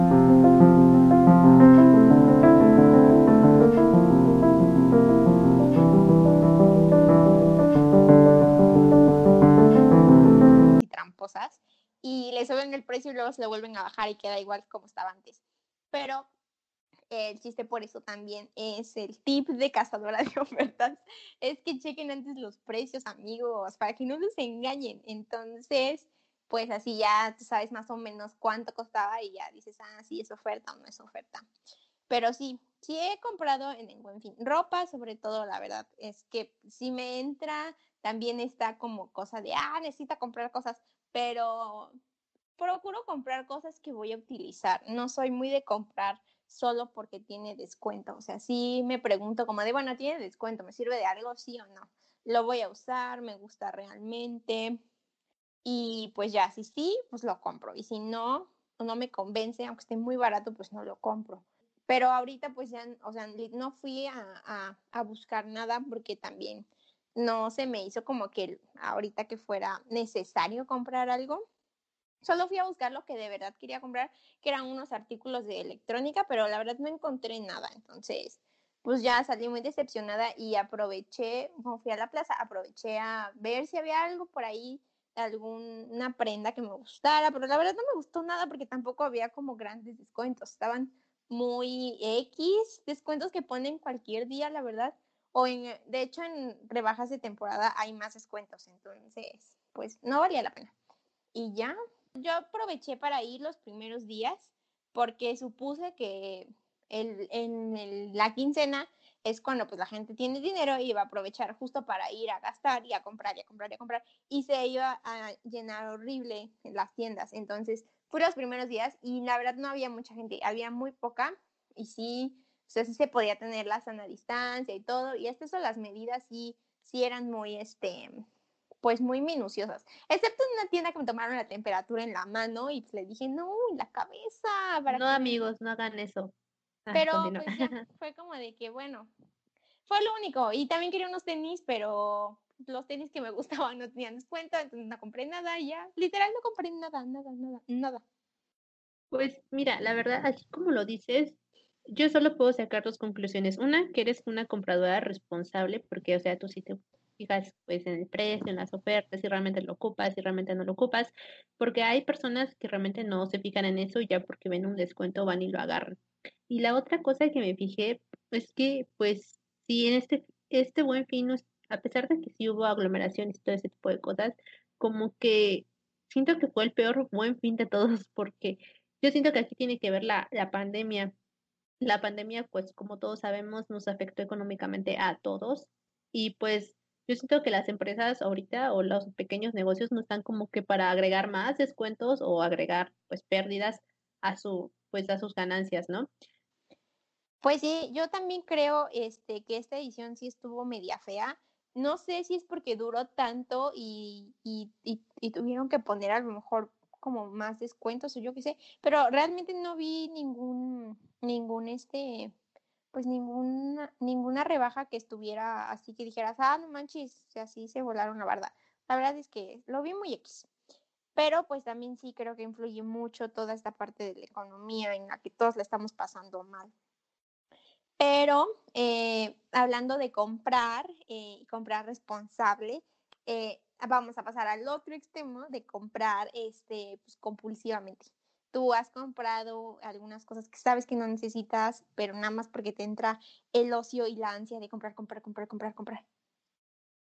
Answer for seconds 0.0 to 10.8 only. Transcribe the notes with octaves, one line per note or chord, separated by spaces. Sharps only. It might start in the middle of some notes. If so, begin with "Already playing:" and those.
Already playing: F3 C4 F4
C3
C4
F4
F3
C3
C4
F4
F3
C3
C4
E4
A3
D3
C4
E4
A3
D3
C4
E4
A3
D3
A#3
E4
F3
C3
A#3
E4
F3
C3
A#3
E4
F3
C3
D4
E3
G3
E3
D4
E3
G3
E3
D4
E3
G3
E3
D4
D3
G3
D3
D4
D3
G3
D3
D4
D3
G3
D3
A3
C4
E3
C3
A3
C4
E3